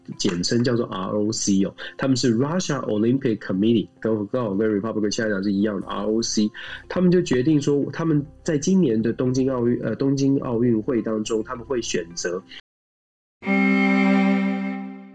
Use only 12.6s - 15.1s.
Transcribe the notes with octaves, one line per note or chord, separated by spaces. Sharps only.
G3 C4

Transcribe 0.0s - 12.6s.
简称叫做 ROC 哦，他们是 Russia Olympic Committee，跟刚好跟 Republic China 是一样的 ROC，他们就决定说，他们在今年的东京奥运呃东京奥运会当中，他们会选择